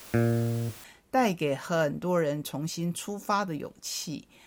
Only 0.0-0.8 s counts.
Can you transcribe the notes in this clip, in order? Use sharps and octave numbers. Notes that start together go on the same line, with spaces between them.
A#2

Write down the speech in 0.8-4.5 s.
带给很多人重新出发的勇气，